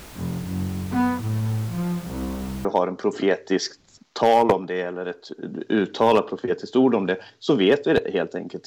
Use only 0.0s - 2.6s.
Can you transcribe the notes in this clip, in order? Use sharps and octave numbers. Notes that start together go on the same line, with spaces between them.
F1
F#1
B3
A2
F3
C2